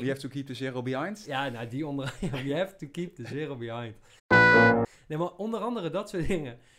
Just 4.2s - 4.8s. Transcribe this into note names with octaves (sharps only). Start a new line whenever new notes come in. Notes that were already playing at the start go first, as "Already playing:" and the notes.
A#1 B4
A#2 A#3 C#4